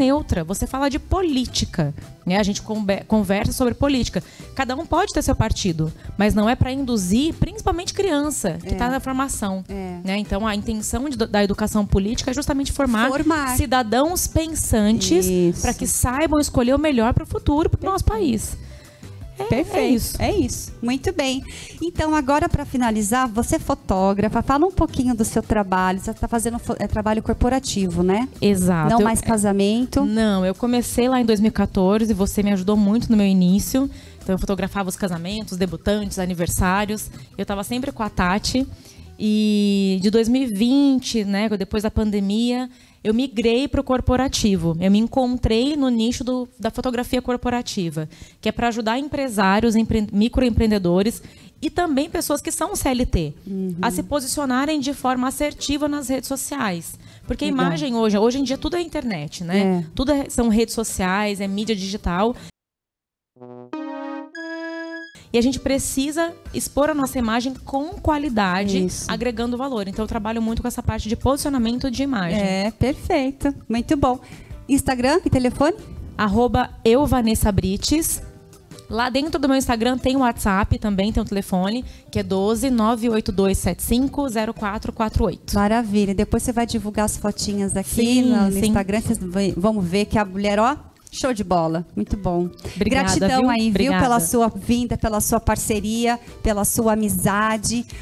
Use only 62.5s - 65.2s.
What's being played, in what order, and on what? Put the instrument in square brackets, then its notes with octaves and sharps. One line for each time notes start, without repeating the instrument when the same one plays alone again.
[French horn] B2
[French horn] C#4 [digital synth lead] D#4
[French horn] E4 [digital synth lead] G#6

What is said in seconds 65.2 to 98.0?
E a gente precisa expor a nossa imagem com qualidade, Isso. agregando valor. Então eu trabalho muito com essa parte de posicionamento de imagem. É, perfeito. Muito bom. Instagram e telefone? Arroba eu, Vanessa Brites. Lá dentro do meu Instagram tem o WhatsApp também, tem o telefone, que é 12 98275 0448. Maravilha. Depois você vai divulgar as fotinhas aqui sim, no, no Instagram. Vocês vamos ver que a mulher, ó, show de bola. Muito bom. Obrigada, Gratidão viu? aí, Obrigada. viu, pela sua vinda, pela sua parceria, pela sua amizade.